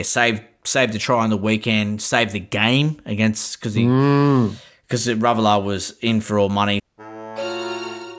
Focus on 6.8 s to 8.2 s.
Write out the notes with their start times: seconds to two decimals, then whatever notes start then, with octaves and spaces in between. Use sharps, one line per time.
6.99 A2
7.38 F4 F#4 C#5 A#5 F6